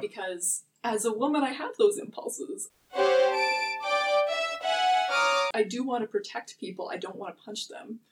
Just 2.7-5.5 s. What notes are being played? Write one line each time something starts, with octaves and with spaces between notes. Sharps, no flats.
C4 G4 C5 C#5 F#5
A5 D7
D5 G5 D6
E5 E6
E5 F#5 G#5
C#5 A#5 D6 D#6 F6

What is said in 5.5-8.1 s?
I do want to protect people. I don't want to punch them.